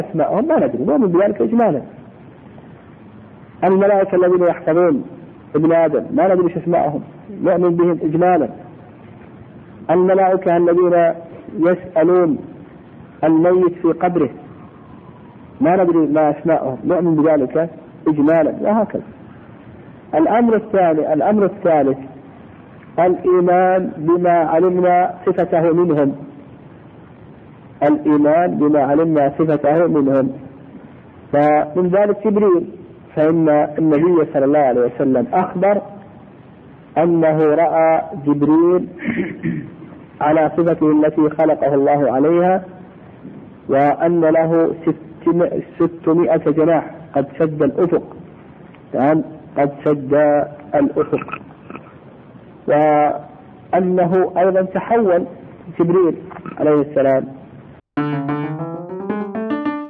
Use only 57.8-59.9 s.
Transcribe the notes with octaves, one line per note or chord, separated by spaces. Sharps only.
D3
C#3
D3
D#3
E3
F3
F#3
G3
G#3
G3
A3
D4
D4